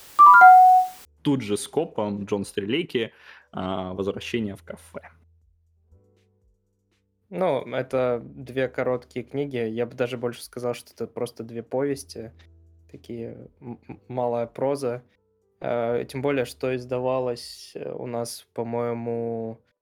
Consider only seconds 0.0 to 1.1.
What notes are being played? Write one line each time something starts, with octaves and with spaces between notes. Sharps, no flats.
D6
B5
F6
F#5